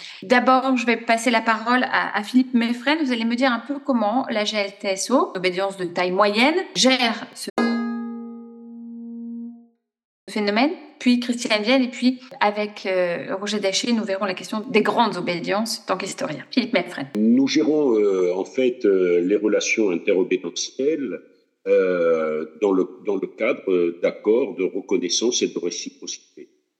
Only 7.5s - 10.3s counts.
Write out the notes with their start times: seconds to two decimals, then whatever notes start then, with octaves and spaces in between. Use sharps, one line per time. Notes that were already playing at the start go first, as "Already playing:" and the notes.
7.58 A#3 G#4